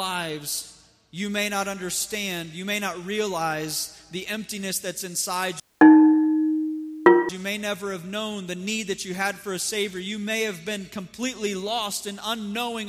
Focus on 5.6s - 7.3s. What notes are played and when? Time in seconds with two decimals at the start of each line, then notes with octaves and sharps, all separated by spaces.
5.81 D#4
7.06 F4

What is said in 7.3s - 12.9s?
You may never have known the need that you had for a Savior. You may have been completely lost and unknowing